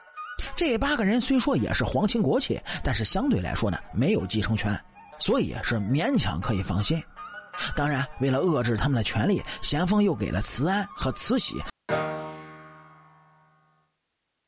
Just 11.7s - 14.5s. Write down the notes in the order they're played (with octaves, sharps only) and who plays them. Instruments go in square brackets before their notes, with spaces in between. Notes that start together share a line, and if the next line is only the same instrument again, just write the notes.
[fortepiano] A#1 D#2 D#3 D#4 F5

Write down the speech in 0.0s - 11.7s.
这八个人虽说也是皇亲国戚，但是相对来说呢，没有继承权，所以是勉强可以放心。当然，为了遏制他们的权利，咸丰又给了慈安和慈禧